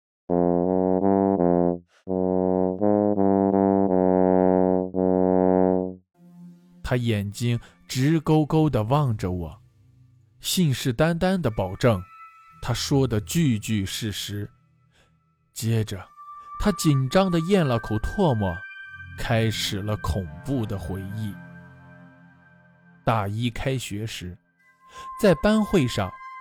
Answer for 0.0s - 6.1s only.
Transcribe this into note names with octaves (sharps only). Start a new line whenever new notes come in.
F2
F#2
G2
F2
F#2
G#2
G2
G2
F#2
F#2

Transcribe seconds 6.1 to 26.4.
他眼睛直勾勾地望着我，信誓旦旦地保证他说的句句是实。接着，他紧张地咽了口唾沫，开始了恐怖的回忆。大一开学时，在班会上。